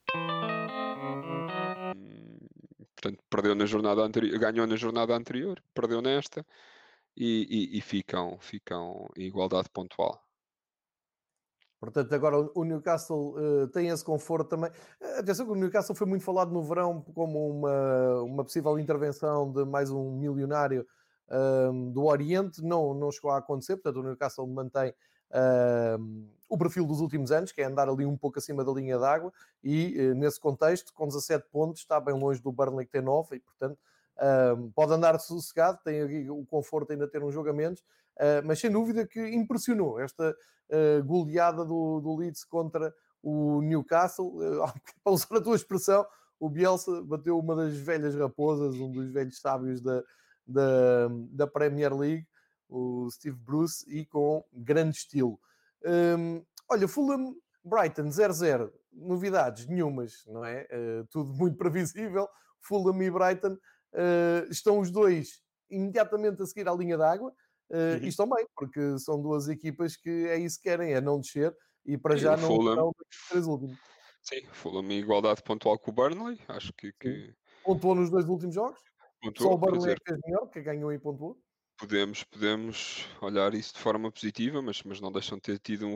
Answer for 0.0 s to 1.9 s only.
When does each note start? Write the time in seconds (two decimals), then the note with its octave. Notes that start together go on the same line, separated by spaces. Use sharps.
0.09 C5
0.14 E3
0.29 D5
0.42 A3
0.49 D#5
0.69 C4 D#5
0.96 C#3
1.23 E3
1.48 F#3 D#5
1.76 F#3